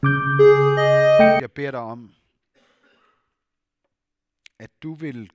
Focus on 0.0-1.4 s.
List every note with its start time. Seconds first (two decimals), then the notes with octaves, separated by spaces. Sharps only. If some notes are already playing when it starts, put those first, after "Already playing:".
0.03 C#3 D6 G6
0.39 G#4
0.77 D#5
1.19 A3 G5 C#7